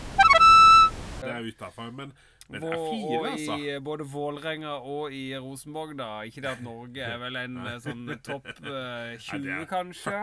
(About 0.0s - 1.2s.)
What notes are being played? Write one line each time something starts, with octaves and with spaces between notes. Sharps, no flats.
G5
E6
C#6
E5
E6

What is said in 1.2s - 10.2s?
Det er utafor. Men, men det er fire, og altså. i både Vålerenga og i Rosenborg, da. Ikke det at Norge er vel en eh, sånn topp uh, 20, Nei, kanskje?